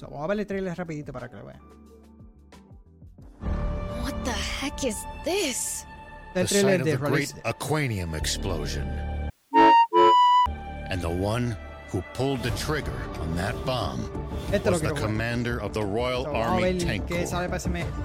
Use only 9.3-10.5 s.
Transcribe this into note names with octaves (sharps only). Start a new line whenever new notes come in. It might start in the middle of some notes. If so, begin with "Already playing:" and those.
C#4 E4 A4 C#5 A#5
F4 A4 C#5 B5